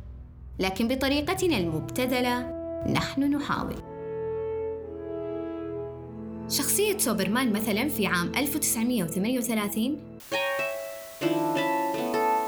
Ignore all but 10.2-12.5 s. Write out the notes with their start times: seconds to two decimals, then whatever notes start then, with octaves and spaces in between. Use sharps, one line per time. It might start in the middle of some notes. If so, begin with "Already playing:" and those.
10.32 C#5 G5 G#5 A#5
10.59 E5
11.21 D#3 F3 D4 E4
11.55 C#4 A5 B5
11.94 A3 B3
12.14 A4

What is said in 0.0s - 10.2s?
لكن بطريقتنا المبتذلة نحن نحاول. شخصية سوبرمان مثلا في عام 1938